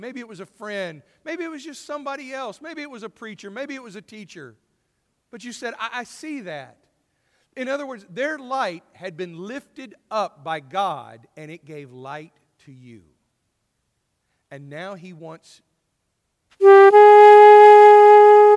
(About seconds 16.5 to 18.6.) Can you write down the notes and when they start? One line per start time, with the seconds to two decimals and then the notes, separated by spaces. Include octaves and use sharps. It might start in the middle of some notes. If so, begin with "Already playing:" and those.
16.62 G4
16.92 G#4